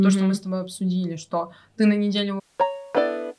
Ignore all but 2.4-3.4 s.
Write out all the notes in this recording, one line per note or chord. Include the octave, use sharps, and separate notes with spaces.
C#5 A#5
B3 D4 E4 A4 D5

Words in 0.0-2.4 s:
mm-hmm. то, что мы с тобой обсудили, что ты на неделю